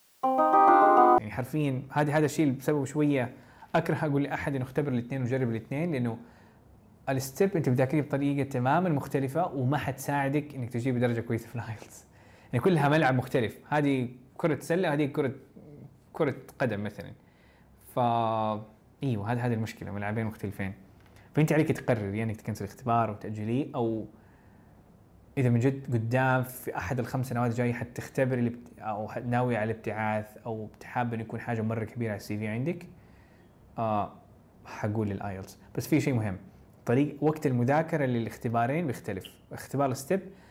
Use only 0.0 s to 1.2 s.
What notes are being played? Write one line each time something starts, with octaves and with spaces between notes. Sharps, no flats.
C4
D#4
D#4 G4
D4 F4
G#3
B3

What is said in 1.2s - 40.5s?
يعني حرفيا هذا هذا الشيء اللي بسببه شوية أكره أقول لأحد إنه اختبر الاثنين وجرب الاثنين لأنه الستيب أنت بتذاكريه بطريقة تماما مختلفة وما حتساعدك إنك تجيب درجة كويسة في الآيلتس. يعني كلها ملعب مختلف. هذه كرة سلة وهذه كرة كرة قدم مثلا. ف إيوه هذه هذه المشكلة ملعبين مختلفين. فأنت عليك تقرري يعني انك تكنسل الاختبار وتاجليه أو إذا من جد قدام في أحد الخمس سنوات الجايه حتختبر. أو ناوي على الابتعاث أو حابه إنه يكون حاجة مرة كبيرة على ال CV عندك آه حقول للايلتس بس في شيء مهم طريق وقت المذاكرة للاختبارين بيختلف اختبار الستيب